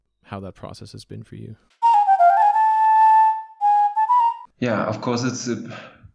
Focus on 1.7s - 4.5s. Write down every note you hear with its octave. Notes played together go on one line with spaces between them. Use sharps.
A#5
G#5
G5
F5
G5
A5
G#5
A5
G#5
A5
B5
A#5